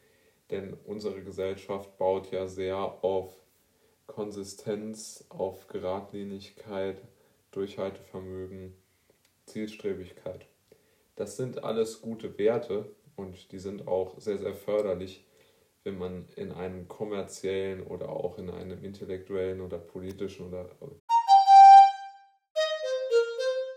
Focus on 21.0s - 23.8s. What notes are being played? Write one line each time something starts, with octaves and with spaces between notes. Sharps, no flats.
A#5
G5
G5
D#5
C5
A#4
C5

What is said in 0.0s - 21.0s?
Denn unsere Gesellschaft baut ja sehr auf Konsistenz, auf Geradlinigkeit, Durchhaltevermögen, Zielstrebigkeit. Das sind alles gute Werte und die sind auch sehr, sehr förderlich, wenn man in einem kommerziellen oder auch in einem intellektuellen oder politischen oder